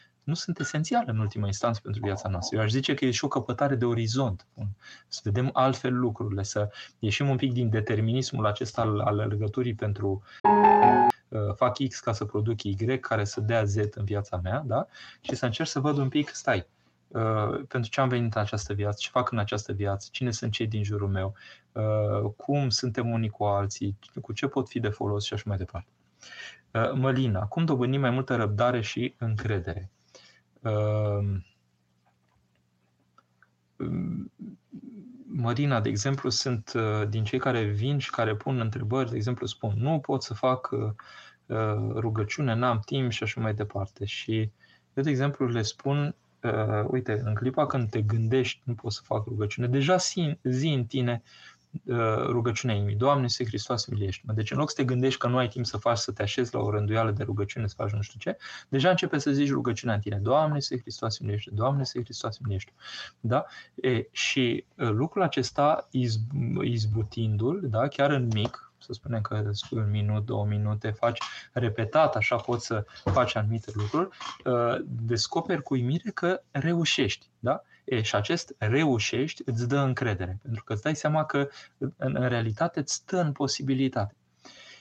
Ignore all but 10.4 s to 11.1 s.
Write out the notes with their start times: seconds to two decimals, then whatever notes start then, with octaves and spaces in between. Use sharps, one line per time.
10.44 G#3 G#5 A#5
10.63 G5 A5
10.82 B2 F#5 G#5